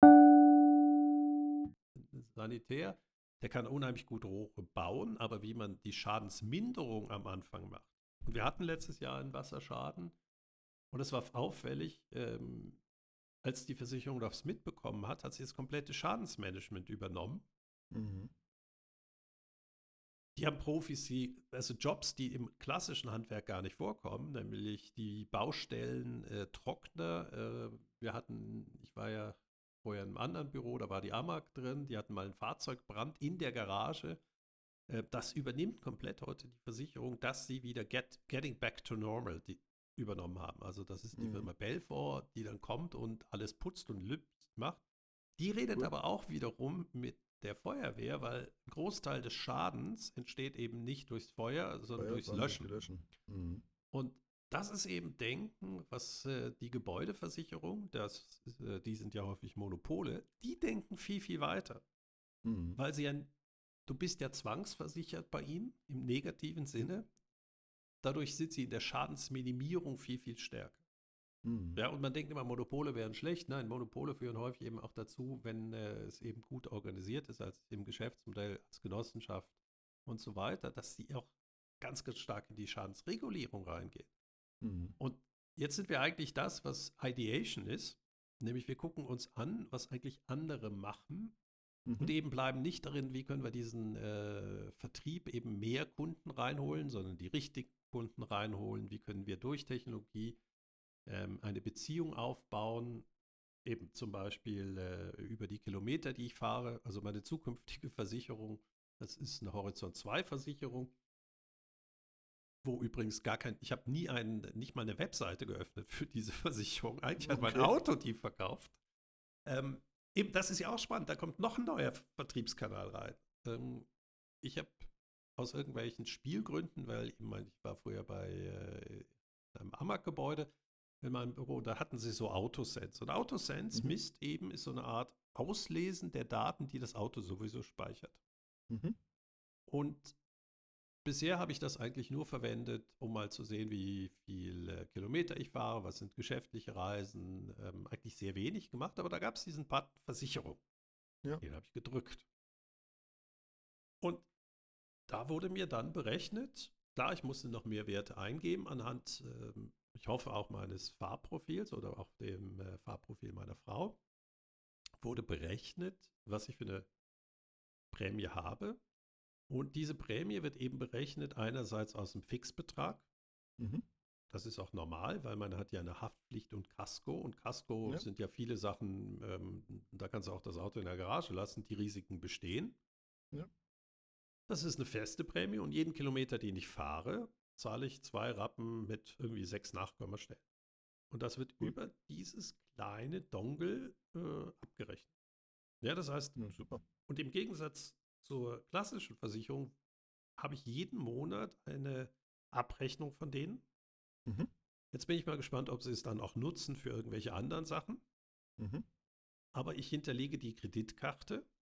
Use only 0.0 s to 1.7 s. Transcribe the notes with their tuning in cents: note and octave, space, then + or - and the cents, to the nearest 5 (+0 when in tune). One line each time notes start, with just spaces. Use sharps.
D4 +0 F#5 +0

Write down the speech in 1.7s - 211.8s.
ein Sanitär, der kann unheimlich gut Rohre bauen, aber wie man die Schadensminderung am Anfang macht. Und wir hatten letztes Jahr einen Wasserschaden. Und es war auffällig, ähm, als die Versicherung das mitbekommen hat, hat sie das komplette Schadensmanagement übernommen Mhm. Die haben Profis, die, also Jobs, die im klassischen Handwerk gar nicht vorkommen, nämlich die Baustellen, äh, Trockner. Äh, wir hatten, ich war ja vorher in einem anderen Büro, da war die Amag drin, die hatten mal einen Fahrzeugbrand in der Garage. Äh, das übernimmt komplett heute die Versicherung, dass sie wieder get, Getting Back to Normal die, übernommen haben. Also das ist die mhm. Firma Belfort, die dann kommt und alles putzt und lübt, macht. Die redet Gut. aber auch wiederum mit der Feuerwehr, weil ein Großteil des Schadens entsteht eben nicht durchs Feuer, sondern Feuer durchs Löschen. Löschen. Mhm. Und das ist eben Denken, was äh, die Gebäudeversicherung, das, äh, die sind ja häufig Monopole, die denken viel, viel weiter. Mhm. Weil sie ja, du bist ja zwangsversichert bei ihnen im negativen Sinne. Dadurch sind sie in der Schadensminimierung viel, viel stärker. Mhm. Ja, und man denkt immer, Monopole wären schlecht. Nein, Monopole führen häufig eben auch dazu, wenn äh, es eben gut organisiert ist, als im Geschäftsmodell, als Genossenschaft und so weiter, dass sie auch ganz, ganz stark in die Schadensregulierung reingehen. Mhm. Und jetzt sind wir eigentlich das, was Ideation ist, nämlich wir gucken uns an, was eigentlich andere machen mhm. und eben bleiben nicht darin, wie können wir diesen äh, Vertrieb eben mehr Kunden reinholen, sondern die richtigen Kunden reinholen, wie können wir durch Technologie ähm, eine Beziehung aufbauen, eben zum Beispiel äh, über die Kilometer, die ich fahre, also meine zukünftige Versicherung, das ist eine Horizont 2 Versicherung, wo übrigens gar kein, ich habe nie einen, nicht mal eine Webseite geöffnet für diese Versicherung. Eigentlich okay. hat mein Auto die verkauft. Ähm, eben, das ist ja auch spannend, da kommt noch ein neuer Vertriebskanal rein. Ähm, ich habe aus irgendwelchen Spielgründen, weil ich, meine, ich war früher bei äh, einem Amag-Gebäude in meinem Büro, da hatten sie so Autosense. Und Autosense mhm. misst eben, ist so eine Art Auslesen der Daten, die das Auto sowieso speichert. Mhm. Und bisher habe ich das eigentlich nur verwendet, um mal zu sehen, wie viele Kilometer ich fahre, was sind geschäftliche Reisen. Ähm, eigentlich sehr wenig gemacht, aber da gab es diesen Button Versicherung. Ja. Den habe ich gedrückt. Und da wurde mir dann berechnet, klar, ich musste noch mehr Werte eingeben anhand, ähm, ich hoffe auch meines Farbprofils oder auch dem äh, Farbprofil meiner Frau, wurde berechnet, was ich für eine Prämie habe. Und diese Prämie wird eben berechnet einerseits aus dem Fixbetrag. Mhm. Das ist auch normal, weil man hat ja eine Haftpflicht und Casco. Und Casco ja. sind ja viele Sachen, ähm, da kannst du auch das Auto in der Garage lassen, die Risiken bestehen. Ja. Das ist eine feste Prämie und jeden Kilometer, den ich fahre, zahle ich zwei Rappen mit irgendwie sechs Nachkommastellen. Und das wird cool. über dieses kleine Dongle äh, abgerechnet. Ja, das heißt, ja, super. Und im Gegensatz zur klassischen Versicherung habe ich jeden Monat eine Abrechnung von denen. Mhm. Jetzt bin ich mal gespannt, ob sie es dann auch nutzen für irgendwelche anderen Sachen. Mhm. Aber ich hinterlege die Kreditkarte.